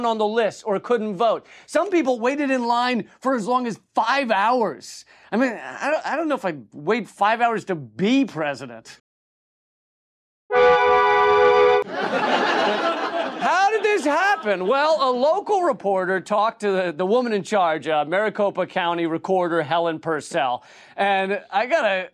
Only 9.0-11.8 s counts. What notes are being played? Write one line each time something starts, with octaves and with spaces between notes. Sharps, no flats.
G#4 B4 F#5 D6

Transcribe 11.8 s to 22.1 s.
How did this happen? Well, a local reporter talked to the, the woman in charge, uh, Maricopa County recorder Helen Purcell, and I gotta,